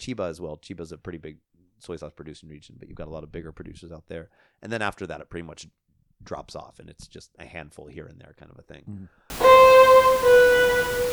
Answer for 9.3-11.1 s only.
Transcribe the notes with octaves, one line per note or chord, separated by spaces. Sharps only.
C5
B4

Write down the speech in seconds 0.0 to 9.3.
Chiba as well. Chiba's a pretty big soy sauce producing region, but you've got a lot of bigger producers out there. And then after that, it pretty much drops off, and it's just a handful here and there, kind of a thing.